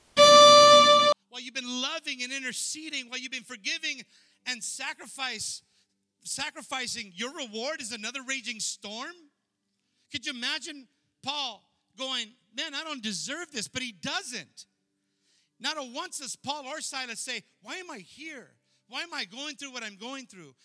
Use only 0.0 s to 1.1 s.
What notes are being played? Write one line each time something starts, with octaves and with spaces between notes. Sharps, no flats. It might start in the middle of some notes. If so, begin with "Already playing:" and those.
D5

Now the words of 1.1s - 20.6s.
while you've been loving and interceding, while you've been forgiving and sacrifice sacrificing, your reward is another raging storm? Could you imagine Paul going, Man, I don't deserve this, but he doesn't. Not a once does Paul or Silas say, Why am I here? Why am I going through what I'm going through?